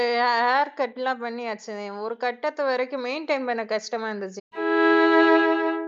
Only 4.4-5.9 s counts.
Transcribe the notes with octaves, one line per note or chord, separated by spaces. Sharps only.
E4 G#4